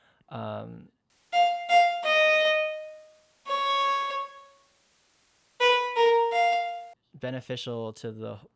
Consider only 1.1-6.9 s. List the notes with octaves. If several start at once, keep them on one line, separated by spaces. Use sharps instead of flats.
F5
F5
D#5
C#5
B4
A#4
F5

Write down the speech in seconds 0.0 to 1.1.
um,